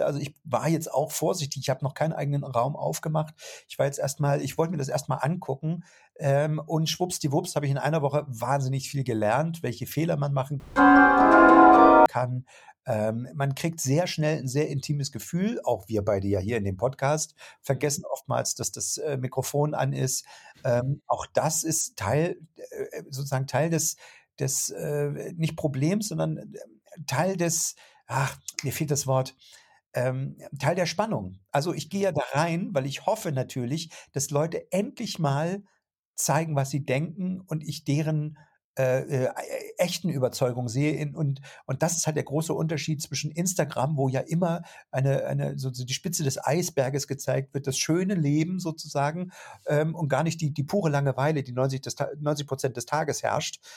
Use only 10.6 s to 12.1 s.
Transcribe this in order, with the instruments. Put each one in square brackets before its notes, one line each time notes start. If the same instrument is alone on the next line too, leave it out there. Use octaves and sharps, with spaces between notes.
[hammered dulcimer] B3 C#4 C5
G4
G#3 E4
E3 F4 F#4
E3 G#3 B3 C#4
A#4 B4 D#5 D6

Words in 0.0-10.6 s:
Also ich war jetzt auch vorsichtig. Ich habe noch keinen eigenen Raum aufgemacht. Ich war jetzt erstmal, ich wollte mir das erstmal angucken ähm, und schwuppsdiwupps habe ich in einer Woche wahnsinnig viel gelernt, welche Fehler man machen